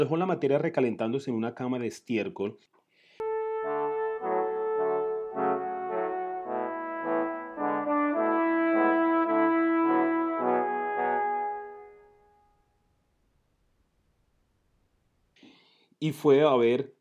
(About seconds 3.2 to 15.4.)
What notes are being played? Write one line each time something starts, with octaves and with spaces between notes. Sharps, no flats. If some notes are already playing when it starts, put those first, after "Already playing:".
Already playing: A4
D3 A3
A2 F#3 B3 A4
D3 F#3 A3
C#3 F#3 A3 F#4
A2 F#3 A3
B2 A3 E4
A2 E3 B3
D3 G#3 B3 D4
D4
B2 A3 E4
A2 G#3 B3
D3 A3 E4
D3 F#3 B3
B2 F#3 B3 G#4
B2 F#3 B3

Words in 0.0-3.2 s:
dejó la materia recalentándose en una cama de estiércol